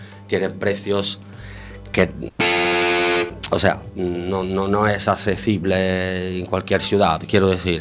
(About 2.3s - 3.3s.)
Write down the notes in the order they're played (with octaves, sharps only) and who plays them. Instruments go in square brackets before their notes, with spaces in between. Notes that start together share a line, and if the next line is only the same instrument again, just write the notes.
[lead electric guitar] F4 A4